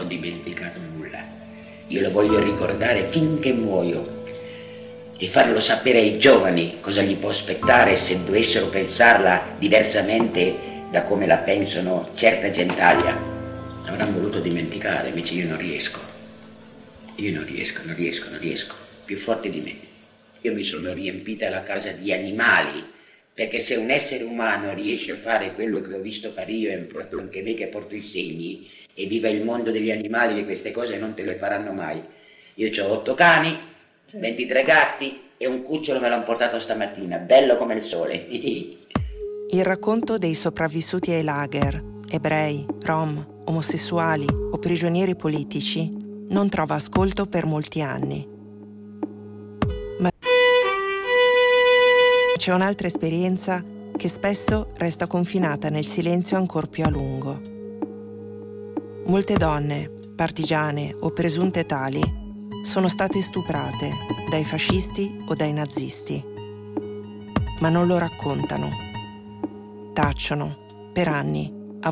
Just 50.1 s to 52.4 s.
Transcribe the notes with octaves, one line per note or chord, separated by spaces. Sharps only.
B4
G4
B4